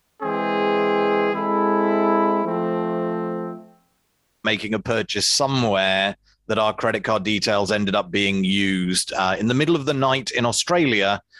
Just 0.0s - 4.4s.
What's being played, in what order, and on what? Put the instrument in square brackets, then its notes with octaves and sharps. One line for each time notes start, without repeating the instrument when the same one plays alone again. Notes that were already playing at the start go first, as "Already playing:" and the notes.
[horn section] E3 G#3 C4 G#4
G#3 C4 E4 A4
F3 A3 C4